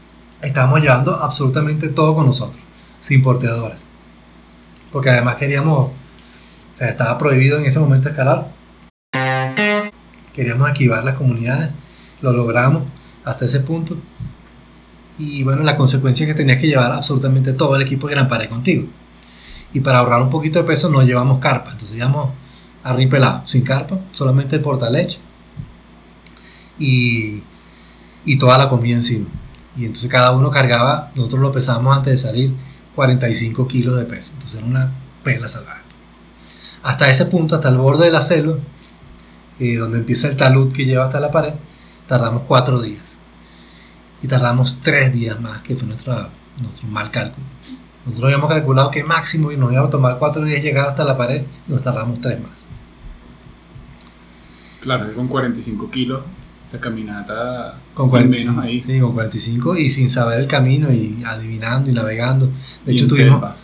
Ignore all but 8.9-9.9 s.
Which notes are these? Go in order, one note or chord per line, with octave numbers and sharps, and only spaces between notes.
C3
G#3